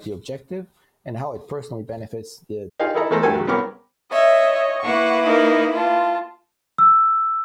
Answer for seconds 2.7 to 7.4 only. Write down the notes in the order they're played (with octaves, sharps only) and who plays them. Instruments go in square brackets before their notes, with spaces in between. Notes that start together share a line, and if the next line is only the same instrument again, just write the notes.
[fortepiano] D#4 F4 G4 G#4 F5
D#4 E4 G#4 A4 D#5 A#5
E2 A3 G#4 A4 C5 A#5
D2 G2 F#4 G4 A4 G#5
C#3 F#3
C2 B3 C#4 A#4 D6 F6
[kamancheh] C#5 D#5 [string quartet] E5
[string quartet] A#3 E4 B4 [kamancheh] F#5 C#6
[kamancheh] D#4 A#4
F4 A5
[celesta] E6